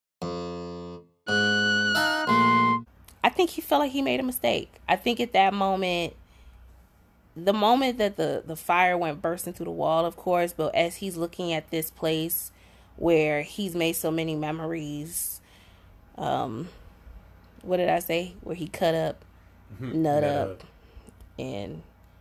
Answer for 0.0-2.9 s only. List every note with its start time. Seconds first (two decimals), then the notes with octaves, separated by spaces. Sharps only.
0.22 F2
1.29 G#2 F#6
1.95 D#4 E5 F5 A5
2.27 A#1 A3 C6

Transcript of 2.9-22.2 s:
I think he felt like he made a mistake. I think at that moment the moment that the the fire went bursting through the wall, of course, but as he's looking at this place where he's made so many memories um what did I say? Where he cut up, mm-hmm. nut up, up, and